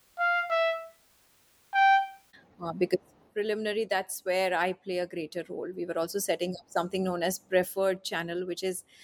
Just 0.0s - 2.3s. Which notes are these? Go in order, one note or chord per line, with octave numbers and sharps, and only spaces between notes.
F5
E5
G5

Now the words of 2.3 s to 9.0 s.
uh, because preliminary that's where I play a greater role. We were also setting up something known as preferred channel, which is